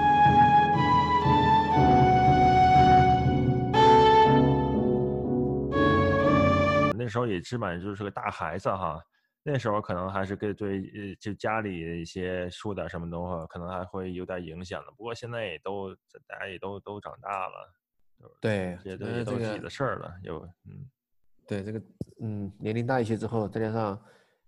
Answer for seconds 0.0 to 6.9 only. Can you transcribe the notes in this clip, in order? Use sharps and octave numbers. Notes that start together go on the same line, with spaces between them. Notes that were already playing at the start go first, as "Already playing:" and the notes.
Already playing: E2 D3 G#3 G#5
E2 D3 G#3
E2 D3 G#3 B5
E2 D3 G#3 A5
E1 D2 C#3 F#3 B3 F#5
E1 D2 C#3 F#3 B3
E1 D2 C#3 F#3 B3
E1 D2 C#3 F#3 B3
C#2 C#3 G#3 B3 F#4 A4
C#2 C#3 G#3 B3 F#4
C#2 C#3 G#3 B3 F#4
C#2 C#3 G#3 B3 F#4
F#1 F#2 D3 A3 C#5
F#1 F#2 D3 A3 D5
D3 A3